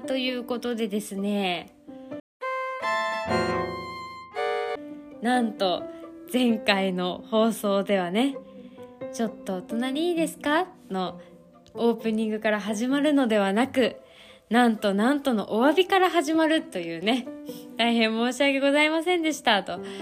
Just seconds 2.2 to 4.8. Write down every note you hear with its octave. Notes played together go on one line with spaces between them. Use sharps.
C5
E5 A5 C6 A6
E2 A2 F3 F#4 C5 F6
C6
G#4 A#4 D5 F#5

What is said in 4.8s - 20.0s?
なんと前回の放送ではね「ちょっとお隣いいですか?」のオープニングから始まるのではなくなんとなんとのお詫びから始まるというね大変申し訳ございませんでしたと